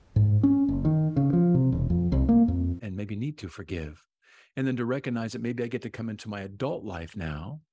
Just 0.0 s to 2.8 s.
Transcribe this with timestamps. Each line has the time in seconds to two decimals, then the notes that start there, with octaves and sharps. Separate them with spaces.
0.16 G#2
0.43 C#4
0.68 F#1
0.85 D#3
1.16 C#3
1.33 F3
1.54 C3
1.72 E1
1.90 F2
2.12 C2
2.29 A#3
2.48 F2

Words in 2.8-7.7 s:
and maybe need to forgive. And then to recognize that maybe I get to come into my adult life now